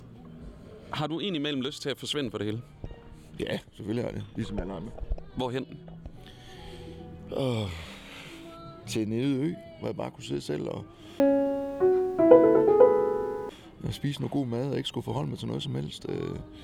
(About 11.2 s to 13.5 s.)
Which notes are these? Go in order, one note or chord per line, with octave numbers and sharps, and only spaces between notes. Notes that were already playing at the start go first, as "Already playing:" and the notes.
Already playing: C#4
F#4
E4
B4
A4
A4
G#4
B4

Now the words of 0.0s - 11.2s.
har du egentlig imellem lyst til at forsvinde for det hele? Ja, selvfølgelig er det. Ligesom alle andre. Hvorhen? Til en ø, hvor jeg bare kunne sidde selv og,